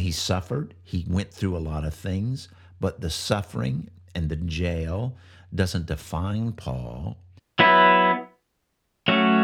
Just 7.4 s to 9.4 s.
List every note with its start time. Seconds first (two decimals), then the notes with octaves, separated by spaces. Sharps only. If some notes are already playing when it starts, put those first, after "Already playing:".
7.59 F#3 B3 E4 B4
9.08 F#3 A3 C#4 F#4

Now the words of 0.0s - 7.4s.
he suffered. He went through a lot of things, but the suffering and the jail doesn't define Paul.